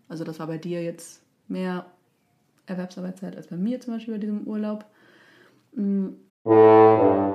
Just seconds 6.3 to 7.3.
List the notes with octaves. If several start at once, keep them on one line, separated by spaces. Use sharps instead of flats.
A2
G2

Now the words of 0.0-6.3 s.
Also das war bei dir jetzt mehr Erwerbsarbeitszeit als bei mir zum Beispiel bei diesem Urlaub. Mm,